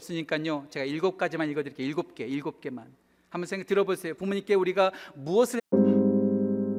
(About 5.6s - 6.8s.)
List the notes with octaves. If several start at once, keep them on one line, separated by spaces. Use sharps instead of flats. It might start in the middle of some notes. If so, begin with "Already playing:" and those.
G#2 G3 C4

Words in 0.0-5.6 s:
없으니까요. 제가 7가지만 읽어드릴게요. 7개, 7개만. 한번 생각 들어보세요. 부모님께 우리가 무엇을